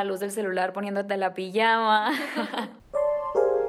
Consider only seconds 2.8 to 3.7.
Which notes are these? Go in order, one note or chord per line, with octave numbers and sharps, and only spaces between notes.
C#5 D5 A5 C6
G4 G#4 A#4 C5 F5 G#5